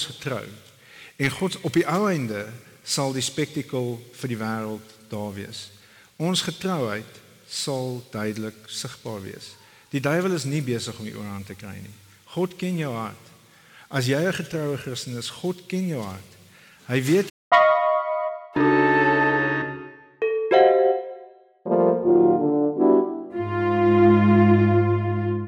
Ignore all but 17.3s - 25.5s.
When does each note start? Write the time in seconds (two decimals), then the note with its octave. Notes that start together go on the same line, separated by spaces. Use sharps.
17.52 D#5 F5 B5 C#6
18.56 C#2 C#3 D4 D#4 F#4 A4 A5
20.22 A4
20.51 F#4 G4 C5 D#5 F5 F#5
21.66 F3 G3 A3 A#3
22.04 D#2 A#2 F#3 F4
22.39 D3
22.76 G3 B3 D4 E4 F#4
23.33 G#2 F4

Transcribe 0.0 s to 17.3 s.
getrou. En God op die ou einde sal die spektakel vir die wêreld daar wees. Ons getrouheid sal duidelik sigbaar wees. Die duiwel is nie besig om die oorhand te kry nie. God ken jou hart. As jy 'n getroue Christen is, God ken jou hart. Hy weet